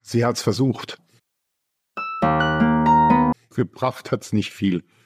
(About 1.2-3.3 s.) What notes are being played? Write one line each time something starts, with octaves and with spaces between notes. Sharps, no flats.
E6
D#2
F#6
A#3
A#5
B3